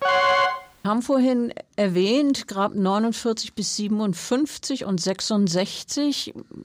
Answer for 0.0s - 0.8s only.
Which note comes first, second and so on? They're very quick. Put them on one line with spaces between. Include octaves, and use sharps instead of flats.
C#5 F#5 C6